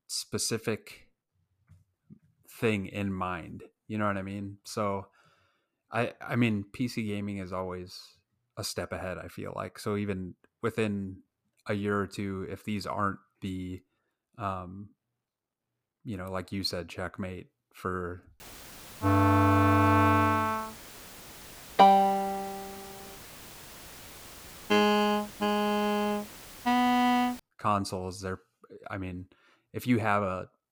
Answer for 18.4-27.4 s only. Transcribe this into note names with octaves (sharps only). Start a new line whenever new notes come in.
G2 A3
G3 G5 B5
G#3
G#3
B3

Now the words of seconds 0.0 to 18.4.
specific thing in mind. You know what I mean? So I I mean PC gaming is always a step ahead, I feel like. So even within a year or two, if these aren't the um you know, like you said, checkmate for